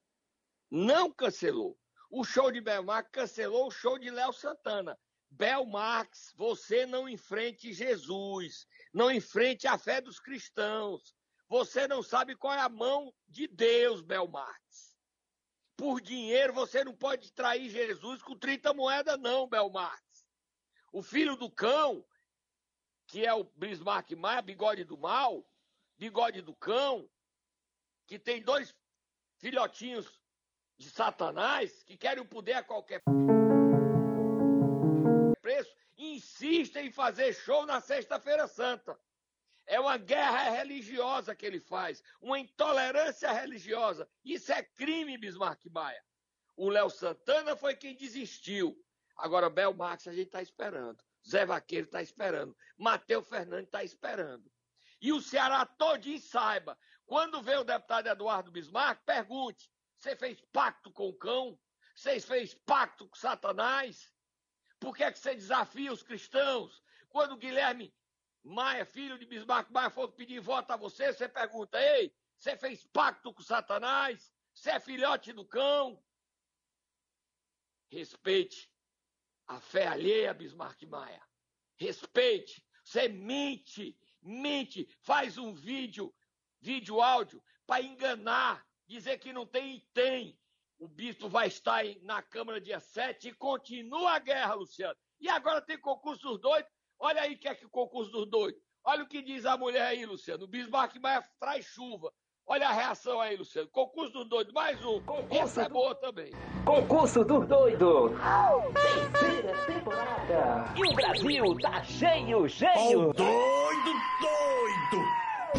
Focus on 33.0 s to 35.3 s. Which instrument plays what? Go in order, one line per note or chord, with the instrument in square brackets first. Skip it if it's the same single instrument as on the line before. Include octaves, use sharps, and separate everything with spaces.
[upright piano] C#3
A3
C#4
C#3
C#3
A3
C#4
C#3
D#3
A#3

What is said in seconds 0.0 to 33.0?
não cancelou. O show de Belmarx cancelou o show de Léo Santana. Belmarx, você não enfrente Jesus, não enfrente a fé dos cristãos. Você não sabe qual é a mão de Deus, Belmarx. Por dinheiro você não pode trair Jesus com 30 moedas, não, Belmarx. O filho do cão, que é o Bismarck Maia, bigode do mal, bigode do cão, que tem dois filhotinhos de Satanás, que querem o poder a qualquer